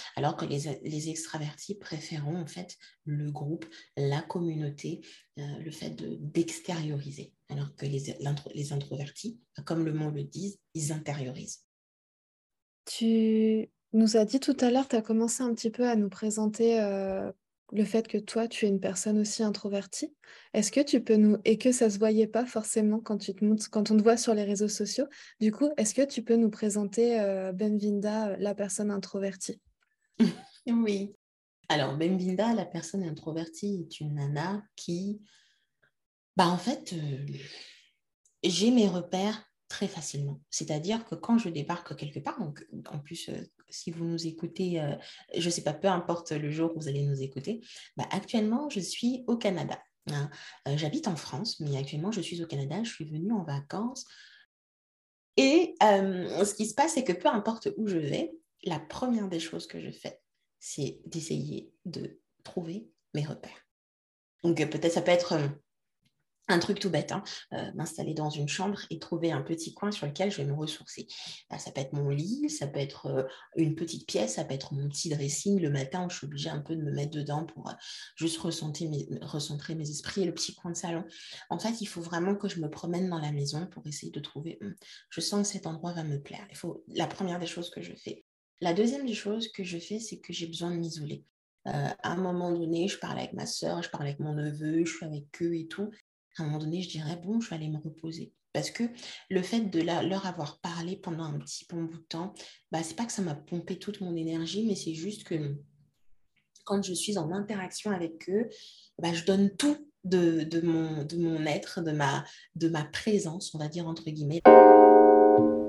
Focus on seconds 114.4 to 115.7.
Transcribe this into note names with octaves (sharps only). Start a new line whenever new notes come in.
A#3 D#4 G4 G#4 C5 F#5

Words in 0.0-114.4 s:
Alors que les, les, extravertis préféreront en fait le groupe, la communauté, le fait d'extérioriser. alors que les, les introvertis, comme le mot le dit, ils intériorisent. Tu nous as dit tout à l'heure, tu as commencé un petit peu à nous présenter euh, le fait que toi, tu es une personne aussi introvertie. Est-ce que tu peux nous... Et que ça ne se voyait pas forcément quand, tu te montres... quand on te voit sur les réseaux sociaux. Du coup, est-ce que tu peux nous présenter euh, Benvinda, la personne introvertie? Oui. Alors, Benvinda, la personne introvertie, est une nana qui... Bah, en fait, euh, j'ai mes repères très facilement. C'est-à-dire que quand je débarque quelque part, donc, en plus, si vous nous écoutez, euh, je ne sais pas, peu importe le jour où vous allez nous écouter, bah, actuellement, je suis au Canada. Hein. Euh, j'habite en France, mais actuellement, je suis au Canada. Je suis venue en vacances. Et ce qui se passe, c'est que peu importe où je vais, la première des choses que je fais, c'est d'essayer de trouver mes repères. Donc peut-être ça peut être un truc tout bête, hein, euh, m'installer dans une chambre et trouver un petit coin sur lequel je vais me ressourcer. Bah, ça peut être mon lit, ça peut être euh, une petite pièce, ça peut être mon petit dressing le matin où je suis obligée un peu de me mettre dedans pour euh, juste recentrer mes, esprits et le petit coin de salon. En fait, il faut vraiment que je me promène dans la maison pour essayer de trouver, hum, je sens que cet endroit va me plaire. Il faut la première des choses que je fais. La deuxième des choses que je fais, c'est que j'ai besoin de m'isoler. à un moment donné, je parle avec ma soeur, je parle avec mon neveu, je suis avec eux et tout à un moment donné, je dirais, bon, je vais aller me reposer. Parce que le fait de leur avoir parlé pendant un petit bon bout de temps, bah, c'est pas que ça m'a pompé toute mon énergie, mais c'est juste que quand je suis en interaction avec eux, bah, je donne tout de, de, mon, de mon être, de ma, de ma présence, on va dire entre guillemets.